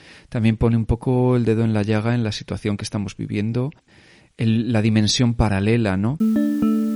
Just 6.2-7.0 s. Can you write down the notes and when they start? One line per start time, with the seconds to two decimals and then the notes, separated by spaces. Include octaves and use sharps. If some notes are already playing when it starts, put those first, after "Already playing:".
Already playing: A3
6.36 D4
6.62 A3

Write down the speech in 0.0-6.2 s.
también pone un poco el dedo en la llaga en la situación que estamos viviendo, el, la dimensión paralela ¿no?